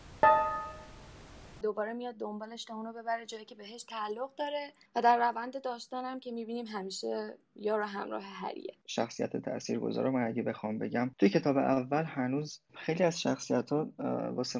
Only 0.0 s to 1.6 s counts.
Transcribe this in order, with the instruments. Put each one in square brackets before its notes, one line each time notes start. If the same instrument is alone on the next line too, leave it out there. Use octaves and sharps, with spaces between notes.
[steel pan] D#5 A5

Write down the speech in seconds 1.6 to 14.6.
دوباره میاد دنبالش تا اونو ببره جایی که بهش تعلق داره و در روند داستانم که می‌بینیم همیشه یار همراه هریه. شخصیت تاثیرگذار رو من اگه بخوام بگم توی کتاب اول هنوز خیلی از شخصیت ها واسه